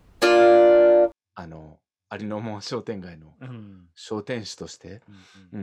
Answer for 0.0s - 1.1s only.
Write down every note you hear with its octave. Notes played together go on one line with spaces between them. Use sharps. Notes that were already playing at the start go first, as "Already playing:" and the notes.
A#3 D4 F4 D5